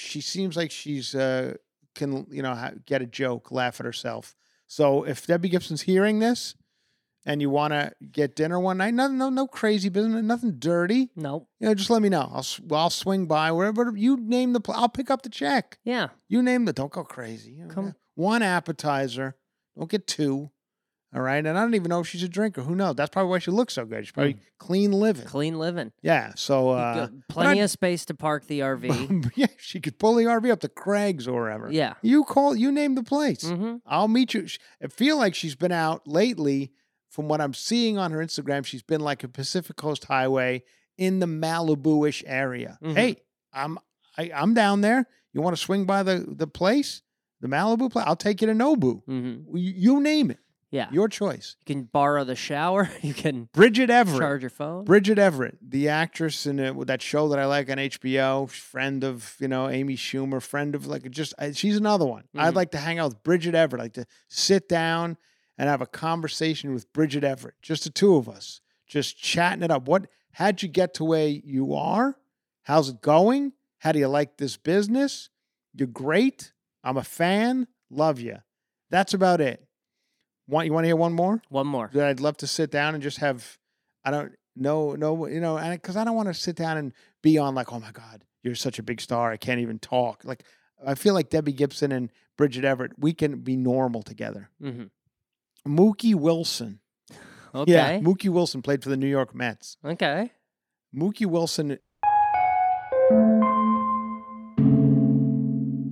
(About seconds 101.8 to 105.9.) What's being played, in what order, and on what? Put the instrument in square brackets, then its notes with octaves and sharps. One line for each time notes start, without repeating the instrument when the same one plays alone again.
[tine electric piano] G#5
F#5
C5
A3
C6
[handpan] C#3 A3 C4